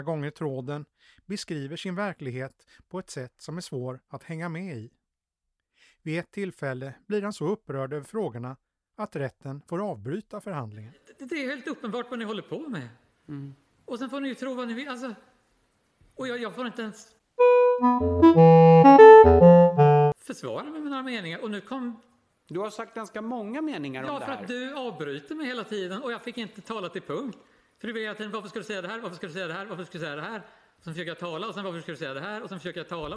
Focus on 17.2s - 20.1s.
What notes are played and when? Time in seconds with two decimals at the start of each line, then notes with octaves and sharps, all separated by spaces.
17.40 B4
17.81 B3
18.00 F2
18.22 E4
18.36 E3
18.84 C#4
18.99 A4
19.24 E2
19.41 F3
19.78 D3